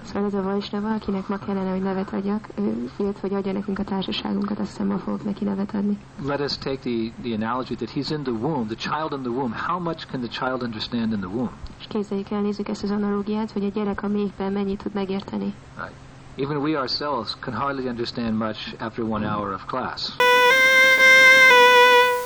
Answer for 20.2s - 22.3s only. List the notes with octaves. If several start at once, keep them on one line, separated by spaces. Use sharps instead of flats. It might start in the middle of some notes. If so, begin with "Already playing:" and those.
Already playing: B4
C5
C5
B4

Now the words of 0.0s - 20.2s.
Szóval ez a Vajsnava, akinek ma kellene, hogy nevet adjak, ő jött, hogy adja nekünk a társaságunkat, azt hiszem ma fogok neki nevet adni. Let us take the, the analogy that he's in the womb, the child in the womb. How much can the child understand in the womb? És képzeljük el, nézzük ezt az analógiát, hogy a gyerek a méhben mennyit tud megérteni. Even we ourselves can hardly understand much after one hour of class.